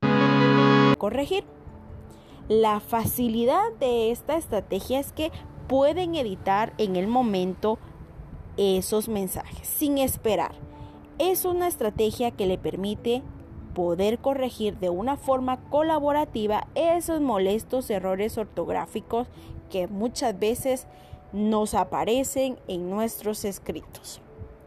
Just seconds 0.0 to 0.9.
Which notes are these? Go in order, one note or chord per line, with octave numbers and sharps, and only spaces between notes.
C#3 G#3 B3
C#5
B4
C#5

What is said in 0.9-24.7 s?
corregir. La facilidad de esta estrategia es que pueden editar en el momento esos mensajes sin esperar. Es una estrategia que le permite poder corregir de una forma colaborativa esos molestos errores ortográficos que muchas veces nos aparecen en nuestros escritos.